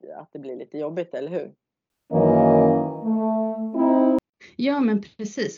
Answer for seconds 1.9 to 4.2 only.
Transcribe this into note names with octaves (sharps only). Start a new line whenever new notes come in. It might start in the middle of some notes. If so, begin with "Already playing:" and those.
F#2 D#3 E3 A#3 C#4 D#5
A3
C4 D#4 E4